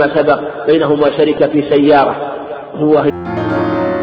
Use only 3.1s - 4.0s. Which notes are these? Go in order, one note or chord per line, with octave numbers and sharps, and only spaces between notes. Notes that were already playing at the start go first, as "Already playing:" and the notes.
Already playing: F2
A2 F4
D#4
F#3 C#4 F4
F#3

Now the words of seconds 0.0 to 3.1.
ما سبق بينهما شركة في سيارة وهي